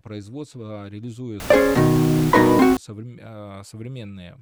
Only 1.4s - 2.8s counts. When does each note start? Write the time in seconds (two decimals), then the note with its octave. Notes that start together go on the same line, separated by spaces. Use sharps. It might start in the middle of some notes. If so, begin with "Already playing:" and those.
1.50 C#4 G#4 C5 D5
1.75 B2 D#3
2.33 G2 B2 D#4 A#4 B4 B5
2.59 C4 F#4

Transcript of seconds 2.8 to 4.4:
соврем, э, современные